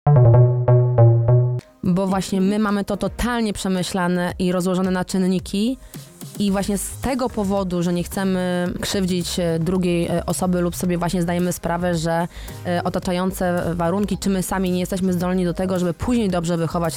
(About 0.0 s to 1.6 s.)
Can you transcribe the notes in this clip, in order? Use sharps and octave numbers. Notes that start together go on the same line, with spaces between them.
D3
B2
A#2
B2
B2
A#2
B2